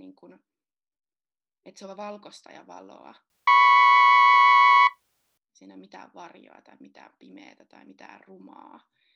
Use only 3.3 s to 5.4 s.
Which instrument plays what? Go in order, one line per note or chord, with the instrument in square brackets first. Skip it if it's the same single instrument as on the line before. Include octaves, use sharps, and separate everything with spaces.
[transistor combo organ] B5 C#6